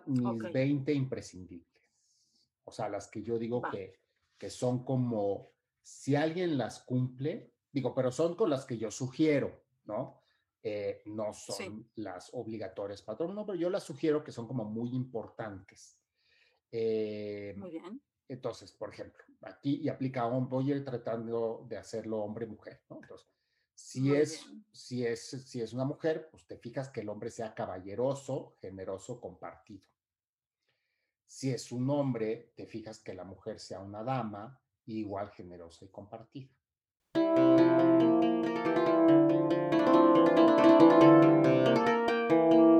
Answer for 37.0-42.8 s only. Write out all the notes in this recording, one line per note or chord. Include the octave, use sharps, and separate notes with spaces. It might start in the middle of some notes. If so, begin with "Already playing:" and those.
G3 E4
C3
F3 E4
F3
A#3
A#3
A#3 A#4
A4
E3 G4
F4
G3 E4
D3
F3
F3
A3 E4
D4
C4
F3 D4
E3
F4
A#3 E4
D4
A3 C4
E4
D4
E3 E4
F4
D3 A4
G3
C3
A#3
A4
A#3 A#4
A#3 G5
E3
A#3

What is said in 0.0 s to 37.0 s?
mis 20 imprescindibles o sea, las que yo digo que, que son como, si alguien las cumple, digo, pero son con las que yo sugiero, ¿no? Eh, no son las obligatorias patrón, no, pero yo las sugiero que son como muy importantes. Eh, muy bien. Entonces, por ejemplo, aquí y aplica a un, voy a ir tratando de hacerlo hombre-mujer, ¿no? Entonces, si es, si, es, si es una mujer, pues te fijas que el hombre sea caballeroso, generoso, compartido. Si es un hombre, te fijas que la mujer sea una dama, igual generosa y compartida,